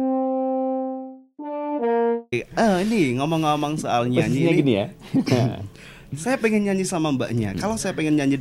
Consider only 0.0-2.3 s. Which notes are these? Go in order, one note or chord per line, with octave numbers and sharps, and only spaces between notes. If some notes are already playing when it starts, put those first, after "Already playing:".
Already playing: C4
D4
A#3